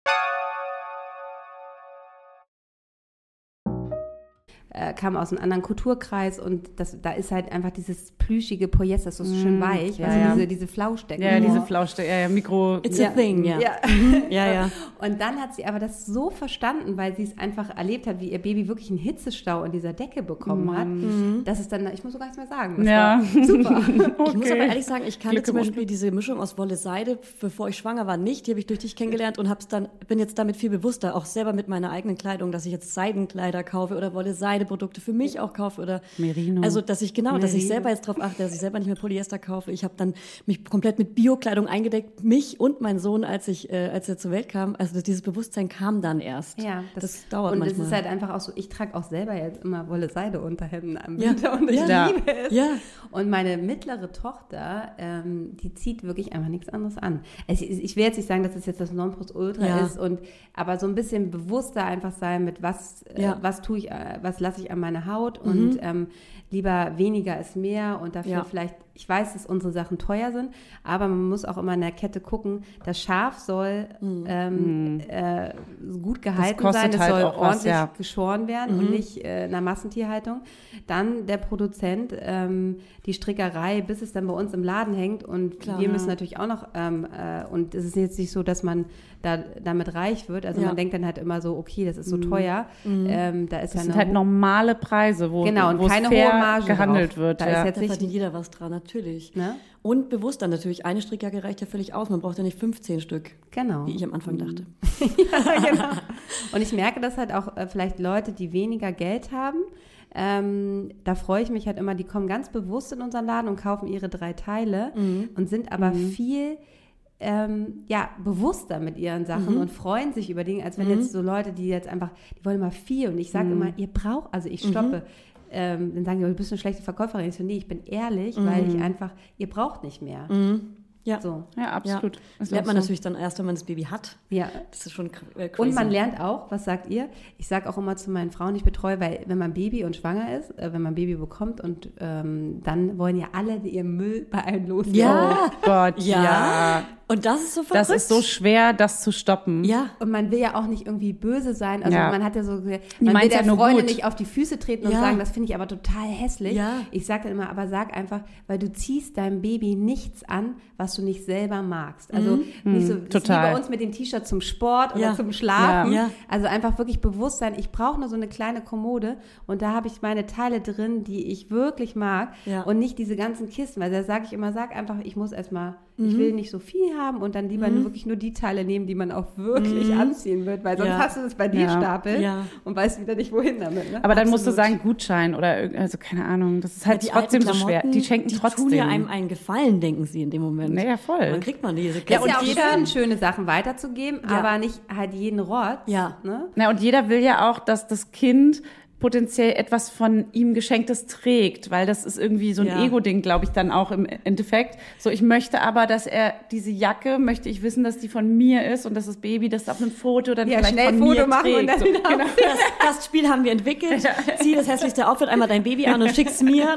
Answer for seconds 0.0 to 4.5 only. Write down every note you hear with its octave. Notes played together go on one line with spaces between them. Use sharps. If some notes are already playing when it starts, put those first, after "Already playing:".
C#5 F5 F#5 A5 D6 D#6
B1
D#5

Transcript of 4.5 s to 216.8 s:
äh, kam aus einem anderen Kulturkreis und das, da ist halt einfach dieses plüschige Polyester, das ist so schön weich, ja, also ja. diese, diese Flauschdecken. Ja, diese Flauschte, ja, ja, Mikro. It's a thing, ja. Ja. Ja, ja. Und dann hat sie aber das so verstanden, weil sie es einfach erlebt hat, wie ihr Baby wirklich einen Hitzestau in dieser Decke bekommen hat, dass es dann, ich muss so gar nichts mehr sagen. Das Ja. war super. Ich muss aber ehrlich sagen, ich kannte Glück zum im Beispiel diese Mischung aus Wolle Seide, bevor ich schwanger war, nicht. Die habe ich durch dich kennengelernt und hab's dann, bin jetzt damit viel bewusster, auch selber mit meiner eigenen Kleidung, dass ich jetzt Seidenkleider kaufe oder Wolle Seide Produkte für mich auch kaufe oder Merino. Also, dass ich genau, dass ich Merino. selber jetzt drauf achte, dass ich selber nicht mehr Polyester kaufe. Ich habe dann mich komplett mit Biokleidung eingedeckt, mich und mein Sohn, als ich, äh, als er zur Welt kam. Also dieses Bewusstsein kam dann erst. Ja, das, dauert und manchmal. es ist halt einfach auch so, ich trage auch selber jetzt immer Wolle Seide Unterhemden am Ja. Winter und ich Ja. liebe es. Ja. Und meine mittlere Tochter, ähm, die zieht wirklich einfach nichts anderes an. Also ich, ich will jetzt nicht sagen, dass es jetzt das Nonplusultra Ja. ist und aber so ein bisschen bewusster einfach sein mit was äh, Ja. Mhm. was tue ich, äh, was lasse ich an meine Haut und ähm, lieber weniger ist mehr und dafür Ja. vielleicht ich weiß, dass unsere Sachen teuer sind, aber man muss auch immer in der Kette gucken, das Schaf soll Mhm. ähm, äh, gut gehalten sein, es halt soll auch was, ordentlich ja. geschoren werden und nicht äh, in einer Massentierhaltung. Dann der Produzent, ähm, die Strickerei, bis es dann bei uns im Laden hängt und Klar, wir ja. müssen natürlich auch noch, ähm, äh, und es ist jetzt nicht so, dass man da damit reich wird, also Ja. man denkt dann halt immer so, okay, das ist so teuer, ähm, da ist ja Das sind eine halt normale Preise, wo, Genau, und wo es keine fair hohe Marge gehandelt drauf. wird. Da ja. ist jetzt Da nicht- verdient jeder was dran, natürlich. Ne? Und bewusst dann natürlich, eine Strickjacke reicht ja völlig aus. Man braucht ja nicht 15 Stück, Genau. wie ich am Anfang dachte. ja, genau. Und ich merke das halt auch äh, vielleicht Leute, die weniger Geld haben. Ähm, da freue ich mich halt immer, die kommen ganz bewusst in unseren Laden und kaufen ihre drei Teile und sind aber viel ähm, ja, bewusster mit ihren Sachen und freuen sich über Dinge, als wenn jetzt so Leute, die jetzt einfach, die wollen immer viel und ich sage immer, ihr braucht, also ich stoppe. Ähm, dann sagen die, du bist eine schlechte Verkäuferin. Ich so, nee, ich bin ehrlich, weil ich einfach, ihr braucht nicht mehr. Ja. So, ja, absolut. Ja. Das lernt man so. natürlich dann erst, wenn man das Baby hat. ja. Das ist schon äh, crazy. Und man lernt auch, was sagt ihr? Ich sage auch immer zu meinen Frauen, die ich betreue, weil wenn man Baby und schwanger ist, äh, wenn man Baby bekommt und ähm, dann wollen ja alle ihr Müll bei einem loswerden. Ja. Oh Gott, ja. ja. Und das ist so verrückt. Das ist so schwer, das zu stoppen. Ja. Und man will ja auch nicht irgendwie böse sein. Also Ja. man hat ja so, man will der ja gut. nicht auf die Füße treten und sagen, das finde ich aber total hässlich. Ja. Ich sage dann immer, aber sag einfach, weil du ziehst deinem Baby nichts an, was du nicht selber magst. Also nicht so, das ist wie total. bei uns mit dem T-Shirt zum Sport oder Mhm. Ja. zum Schlafen. Ja. Also einfach wirklich bewusst sein, ich brauche nur so eine kleine Kommode und da habe ich meine Teile drin, die ich wirklich mag Ja. und nicht diese ganzen Kisten, weil da sage ich immer, sag einfach, ich muss erstmal, Mhm. ich will nicht so viel haben und dann lieber nur wirklich nur die Teile nehmen, die man auch wirklich anziehen wird, weil sonst Mhm. Ja. hast du es bei dir Ja. stapelt Ja. und weißt wieder nicht, wohin damit. Ne? Aber dann musst du Absolut. sagen Gutschein oder also keine Ahnung. Das ist halt die trotzdem so schwer. Die schenken die trotzdem. tun ja einem einen Gefallen, denken sie in dem Moment. Naja, voll. Dann kriegt man diese ja, Klamotten. und ja auch jeder- schön, schöne Sachen weiterzugeben, Ja. aber nicht halt jeden Rotz. Ja. Ne? Na, und jeder will ja auch, dass das Kind potenziell etwas von ihm geschenktes trägt, weil das ist irgendwie so ein Ja. Ego-Ding, glaube ich, dann auch im Endeffekt. So, ich möchte aber, dass er diese Jacke, möchte ich wissen, dass die von mir ist und dass das Baby das auf einem Foto dann Ja, vielleicht schnell von Foto mir machen und dann so, genau. Das, das Spiel haben wir entwickelt. Zieh das hässlichste Outfit einmal dein Baby an und schick's mir.